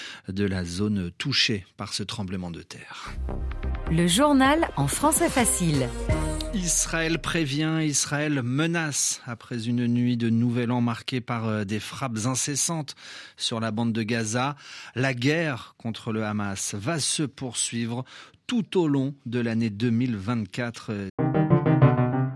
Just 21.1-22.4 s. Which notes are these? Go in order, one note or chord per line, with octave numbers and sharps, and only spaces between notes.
C3 D#3
D#3 G3
D3 F3
C3 D#3
B2 D3
B2
C3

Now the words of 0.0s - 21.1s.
de la zone touchée par ce tremblement de terre. Le journal en français facile. Israël prévient, Israël menace après une nuit de nouvel an marquée par euh, des frappes incessantes sur la bande de Gaza. La guerre contre le Hamas va se poursuivre tout au long de l'année 2024, euh,